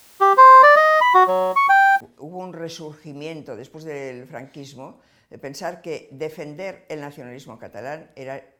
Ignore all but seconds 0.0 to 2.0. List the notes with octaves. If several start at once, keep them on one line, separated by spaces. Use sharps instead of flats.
G4
C5
D5
D#5
B5
F#4
F#3
C#6
G5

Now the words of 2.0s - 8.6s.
hubo un resurgimiento después del franquismo de pensar que defender el nacionalismo catalán era,